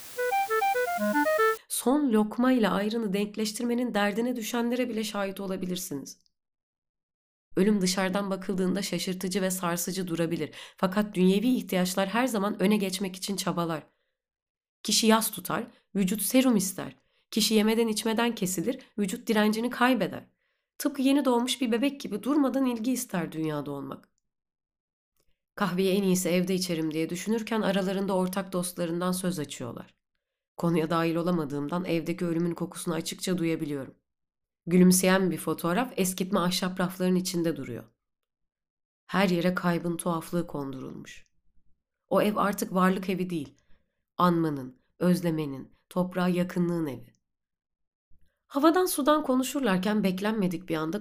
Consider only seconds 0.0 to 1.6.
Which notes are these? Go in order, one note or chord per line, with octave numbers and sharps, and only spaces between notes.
B4
G5
A4
G5
B4
F5
G#3
D4
D#5
A4